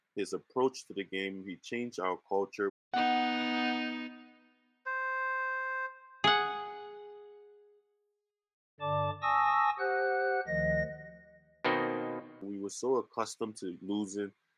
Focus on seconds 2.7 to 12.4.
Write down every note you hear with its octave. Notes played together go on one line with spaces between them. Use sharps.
B3 D#4 F#5
C5
G#4 F#5
G2 D3 D5 A5 D6
G#5 A5 C#6 D#6 E6 A#6
G4 C5 F#5 F#6
D2 D#3 F3 D#5 A#6
B2 D#3 A#3 C4 D#4